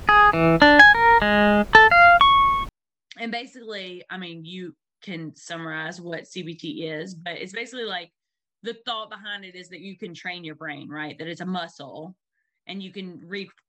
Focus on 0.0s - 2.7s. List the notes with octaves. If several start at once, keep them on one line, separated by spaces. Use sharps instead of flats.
G#4
E3
D4
G#5
A#4
G#3
A4
F5
C#6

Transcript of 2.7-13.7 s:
And basically, I mean, you can summarize what CBT is, but it's basically like the thought behind it is that you can train your brain, right? That it's a muscle, and you can re